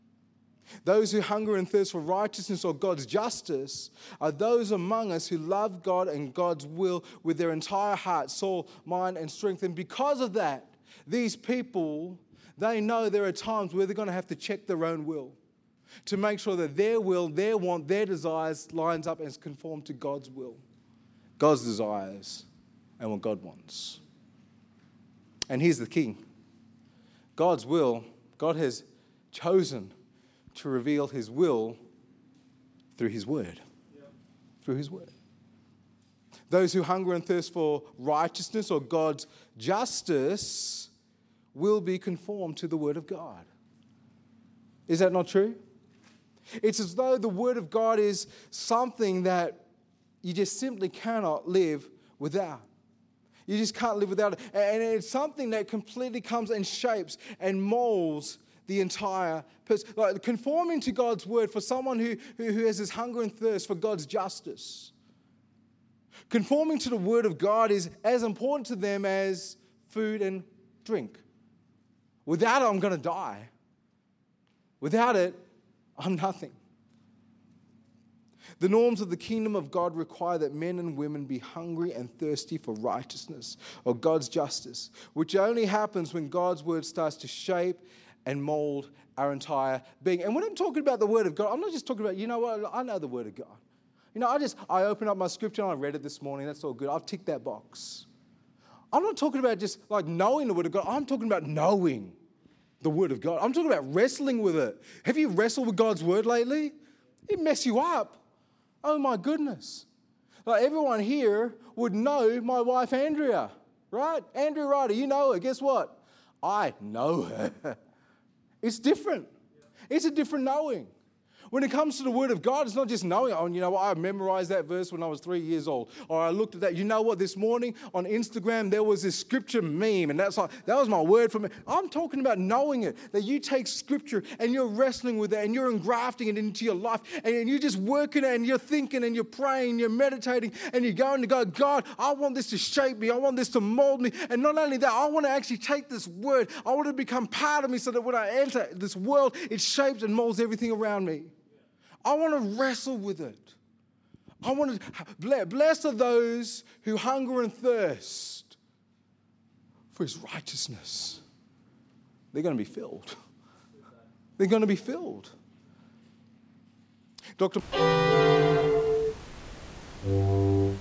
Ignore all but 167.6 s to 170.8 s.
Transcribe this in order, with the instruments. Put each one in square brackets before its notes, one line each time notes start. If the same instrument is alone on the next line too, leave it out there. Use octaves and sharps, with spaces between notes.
[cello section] C#3 E3 A#4 [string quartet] G4 B4
[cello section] D3 D#3 F5 [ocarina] A4
[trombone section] G2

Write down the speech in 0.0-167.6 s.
Those who hunger and thirst for righteousness or God's justice are those among us who love God and God's will with their entire heart, soul, mind, and strength. And because of that, these people, they know there are times where they're going to have to check their own will to make sure that their will, their want, their desires lines up and is conformed to God's will, God's desires, and what God wants. And here's the king God's will, God has chosen to reveal his will through his word. Through his word. Those who hunger and thirst for righteousness or God's justice will be conformed to the word of God. Is that not true? It's as though the word of God is something that you just simply cannot live without. You just can't live without it. And it's something that completely comes and shapes and molds the entire person. Like conforming to God's word for someone who, who, who has this hunger and thirst for God's justice. Conforming to the word of God is as important to them as food and drink. Without it, I'm going to die. Without it, I'm nothing. The norms of the kingdom of God require that men and women be hungry and thirsty for righteousness or God's justice, which only happens when God's word starts to shape and mold our entire being. And when I'm talking about the Word of God, I'm not just talking about, you know what, I know the Word of God. You know, I just, I opened up my scripture and I read it this morning. That's all good. I've ticked that box. I'm not talking about just like knowing the Word of God. I'm talking about knowing the Word of God. I'm talking about wrestling with it. Have you wrestled with God's Word lately? It mess you up. Oh my goodness. Like everyone here would know my wife Andrea, right? Andrea Ryder, you know her. Guess what? I know her. It's different. It's a different knowing. When it comes to the Word of God, it's not just knowing, oh, you know what, I memorized that verse when I was three years old. Or I looked at that. You know what, this morning on Instagram, there was this scripture meme, and that's like, that was my word for me. I'm talking about knowing it, that you take scripture and you're wrestling with it and you're engrafting it into your life, and you're just working it and you're thinking and you're praying, and you're meditating, and you're going to go, God, I want this to shape me, I want this to mold me. And not only that, I want to actually take this word, I want it to become part of me so that when I enter this world, it shapes and molds everything around me. I want to wrestle with it. I want to, blessed are those who hunger and thirst for his righteousness. They're going to be filled. They're going to be filled. Dr.